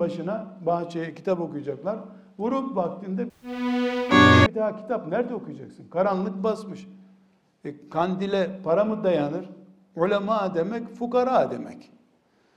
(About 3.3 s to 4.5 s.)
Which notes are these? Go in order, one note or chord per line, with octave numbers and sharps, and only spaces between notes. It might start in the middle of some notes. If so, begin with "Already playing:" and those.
B3
F#2 A#2 F#3 G3 B3 D4 C#5 D#5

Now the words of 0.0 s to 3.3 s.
başına bahçeye kitap okuyacaklar. Grup vaktinde